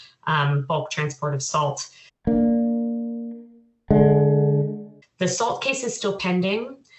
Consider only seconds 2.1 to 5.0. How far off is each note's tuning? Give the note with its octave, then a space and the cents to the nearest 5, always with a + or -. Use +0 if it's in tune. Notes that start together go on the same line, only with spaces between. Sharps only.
A#3 +0 D4 +0
D3 -10 G#3 +15